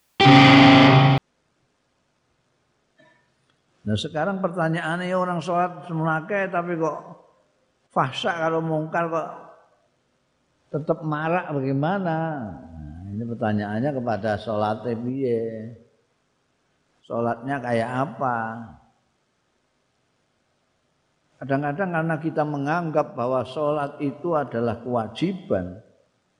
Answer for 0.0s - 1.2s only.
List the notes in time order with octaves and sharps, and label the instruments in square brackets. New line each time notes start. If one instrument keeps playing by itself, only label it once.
[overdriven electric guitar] C#3 G4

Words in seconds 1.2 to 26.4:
Nah sekarang pertanyaannya orang sholat semunake tapi kok fahsa kalau mungkar kok tetap marah bagaimana? Nah, ini pertanyaannya kepada sholat piye? Sholatnya kayak apa? Kadang-kadang karena kita menganggap bahwa sholat itu adalah kewajiban,